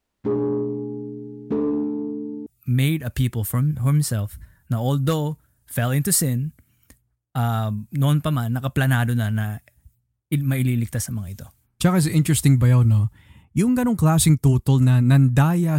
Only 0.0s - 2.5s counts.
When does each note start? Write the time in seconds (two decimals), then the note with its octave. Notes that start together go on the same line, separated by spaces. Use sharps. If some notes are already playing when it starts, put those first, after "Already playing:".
0.24 B2 A3 D4 G#4
1.51 A3 D4 A4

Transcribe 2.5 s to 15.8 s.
made a people from Himself na although fell into sin, um, noon pa man, nakaplanado na na il- maililigtas ang mga ito. Tsaka is interesting ba yun, no? Yung ganong klaseng tutol na nandaya